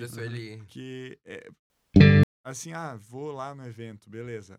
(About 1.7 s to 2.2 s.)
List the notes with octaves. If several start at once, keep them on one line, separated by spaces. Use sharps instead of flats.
G2 D3